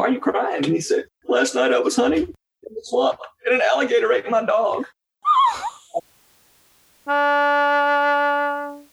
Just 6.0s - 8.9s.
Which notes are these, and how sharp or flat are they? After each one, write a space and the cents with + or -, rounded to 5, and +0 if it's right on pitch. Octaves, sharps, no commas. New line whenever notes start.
D4 -35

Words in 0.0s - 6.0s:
Why are you crying? And he said, Last night I was hunting in the swamp, and an alligator ate my dog.